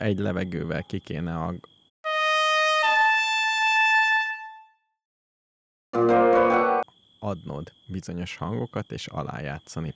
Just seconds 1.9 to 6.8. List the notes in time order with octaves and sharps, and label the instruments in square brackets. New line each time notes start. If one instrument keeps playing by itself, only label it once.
[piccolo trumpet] D#5
A5
[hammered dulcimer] A#2 D5
A#3 C5 D#5
B4 C#5
G4 A4 F#5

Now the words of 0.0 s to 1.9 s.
egy levegővel ki kéne